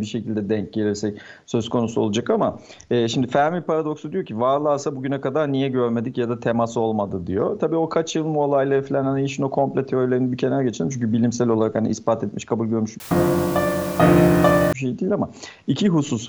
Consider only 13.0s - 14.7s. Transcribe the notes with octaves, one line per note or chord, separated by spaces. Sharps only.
F#1 F2 D3 F3 D#5
D5
F1 D#2 D3 F3 D#5
D5